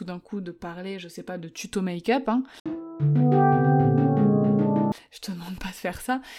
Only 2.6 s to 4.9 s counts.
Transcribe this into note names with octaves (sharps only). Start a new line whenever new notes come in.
E4
D3
B3
G4
C3
D3
A#2
C#4
G#3
G#3
D4
E4